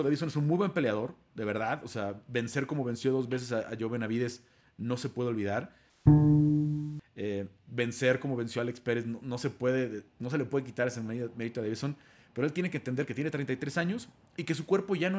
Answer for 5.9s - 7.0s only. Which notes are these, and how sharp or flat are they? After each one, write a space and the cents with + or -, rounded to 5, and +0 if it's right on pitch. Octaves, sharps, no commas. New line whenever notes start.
D3 +35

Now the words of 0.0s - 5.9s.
Davison es un muy buen peleador, de verdad. O sea, vencer como venció dos veces a, Joe Benavides no se puede olvidar.